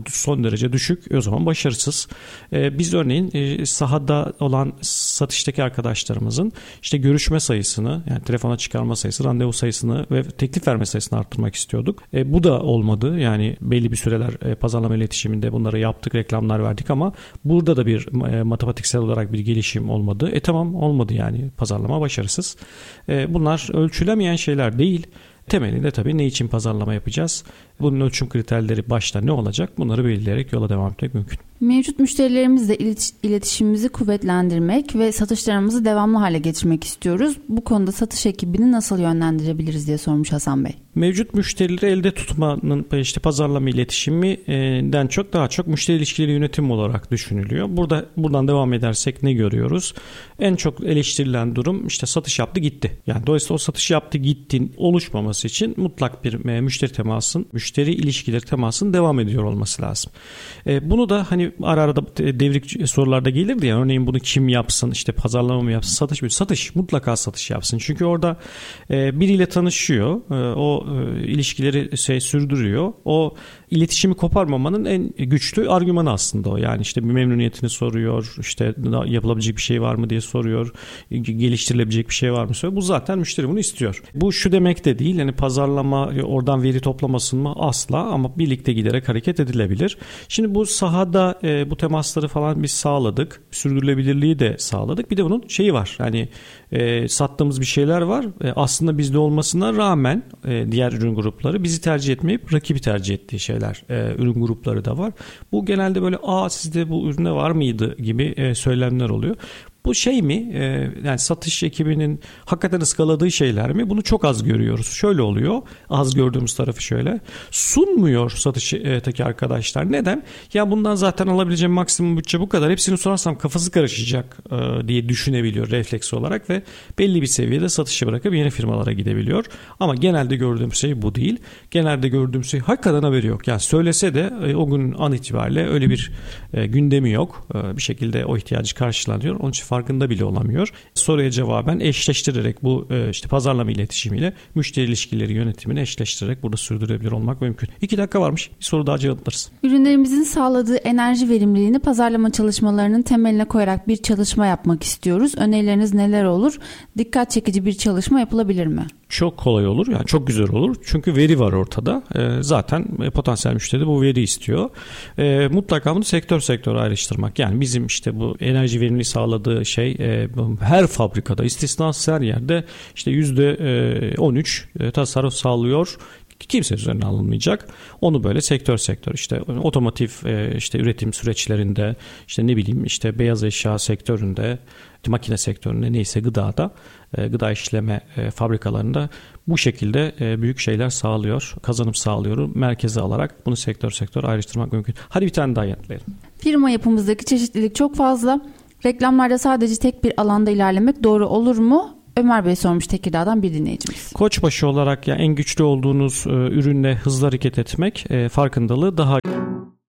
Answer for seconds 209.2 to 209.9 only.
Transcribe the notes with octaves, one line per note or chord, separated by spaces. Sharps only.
G2 B2 D3 F#3